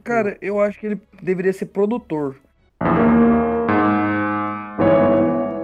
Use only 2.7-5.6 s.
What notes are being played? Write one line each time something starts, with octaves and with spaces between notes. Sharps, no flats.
A#1 E2
D#2 A#3
G#2
G1 G#2 E3 B3 C#5
E3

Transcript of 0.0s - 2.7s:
Cara, eu acho que ele deveria ser produtor